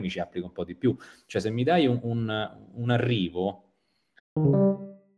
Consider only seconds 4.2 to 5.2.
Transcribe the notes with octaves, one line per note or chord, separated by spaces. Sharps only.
D#3
C#3
G3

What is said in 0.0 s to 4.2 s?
mi ci applico un po' di più. Cioè, se mi dai un, un, un arrivo